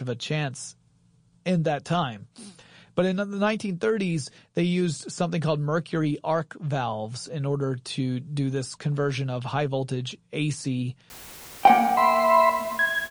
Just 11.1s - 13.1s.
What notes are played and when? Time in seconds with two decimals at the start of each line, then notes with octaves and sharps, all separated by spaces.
11.65 A#3 F#5 G5
11.97 E5 B5 C6
12.79 G#6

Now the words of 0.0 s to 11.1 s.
of a chance in that time. But in the 1930s, they used something called mercury arc valves in order to do this conversion of high voltage AC